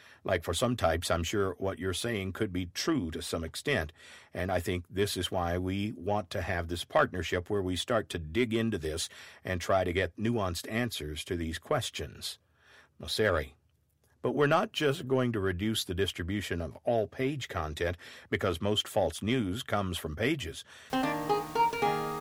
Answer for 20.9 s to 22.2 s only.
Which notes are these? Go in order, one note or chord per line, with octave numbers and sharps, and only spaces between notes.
C4
D#3 A#3 D4
G#4
A#4
A#4
D#3 A#3 G#4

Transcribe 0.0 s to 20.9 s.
Like for some types, I'm sure what you're saying could be true to some extent. And I think this is why we want to have this partnership where we start to dig into this and try to get nuanced answers to these questions. Mosseri. But we're not just going to reduce the distribution of all page content because most false news comes from pages.